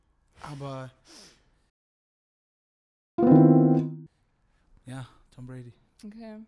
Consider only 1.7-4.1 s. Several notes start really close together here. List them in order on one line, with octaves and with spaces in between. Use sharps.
F4 B3 C4 D#3 E4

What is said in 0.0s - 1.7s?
Aber